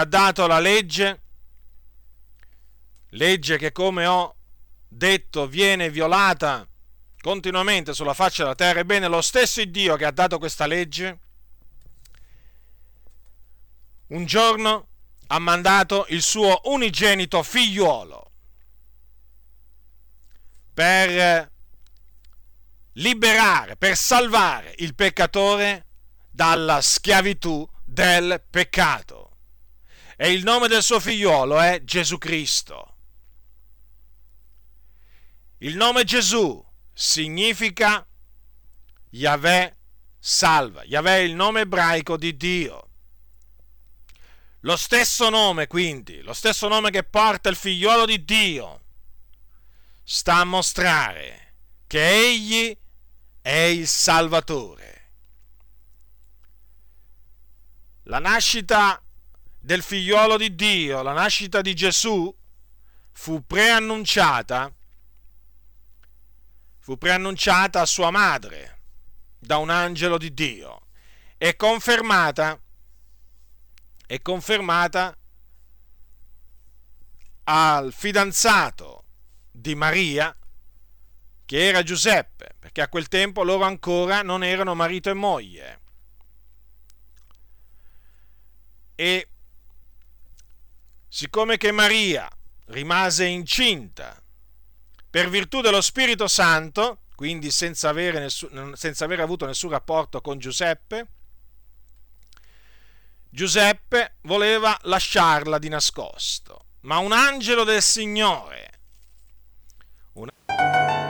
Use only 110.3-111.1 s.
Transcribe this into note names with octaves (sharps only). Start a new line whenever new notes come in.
G5
G1 F#5
G1 F#5
A5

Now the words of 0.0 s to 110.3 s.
ha dato la legge, legge che come ho detto viene violata continuamente sulla faccia della terra, ebbene lo stesso Dio che ha dato questa legge, un giorno ha mandato il suo unigenito figliuolo per liberare, per salvare il peccatore dalla schiavitù del peccato. E il nome del suo figliuolo è Gesù Cristo. Il nome Gesù significa Yahweh salva. Yahweh è il nome ebraico di Dio. Lo stesso nome, quindi, lo stesso nome che porta il figliolo di Dio, sta a mostrare che egli è il Salvatore. La nascita del figliolo di Dio, la nascita di Gesù, fu preannunciata fu preannunciata a sua madre da un angelo di Dio e confermata, è confermata al fidanzato di Maria, che era Giuseppe, perché a quel tempo loro ancora non erano marito e moglie. E siccome che Maria rimase incinta per virtù dello Spirito Santo, quindi senza nessun, senza avere avuto nessun rapporto con Giuseppe, Giuseppe voleva lasciarla di nascosto, ma un angelo del Signore, un